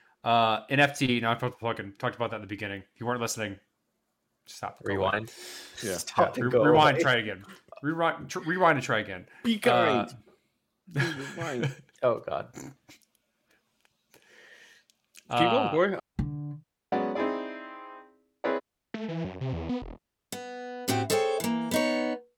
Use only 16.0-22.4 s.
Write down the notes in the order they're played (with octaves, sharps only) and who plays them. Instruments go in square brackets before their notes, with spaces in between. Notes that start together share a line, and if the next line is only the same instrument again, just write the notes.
[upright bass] D3
[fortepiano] F#3 G#3 B3 C#4 D5 F#5
C4 D#4 E4 G#4 D5
C4 E4 G#4 B4 C#5 D5
[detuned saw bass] A3
E3
F#2
C3
E2
B3
E1
[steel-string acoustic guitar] B3
A2 C4 F#4 G4
G#4 A4 C5 C#5 F5 G5
E3 A#3
B3 D#4 C#5